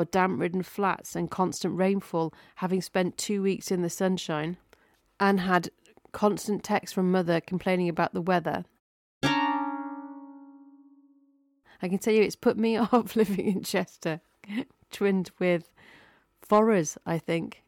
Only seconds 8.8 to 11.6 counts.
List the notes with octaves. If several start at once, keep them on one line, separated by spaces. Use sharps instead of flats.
C#4 D4 A#5